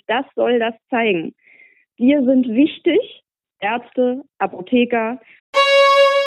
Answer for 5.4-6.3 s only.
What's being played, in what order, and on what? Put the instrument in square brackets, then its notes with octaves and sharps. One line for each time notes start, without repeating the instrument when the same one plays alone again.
[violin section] C#5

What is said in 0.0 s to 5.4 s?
Das soll das zeigen. Wir sind wichtig. Ärzte, Apotheker,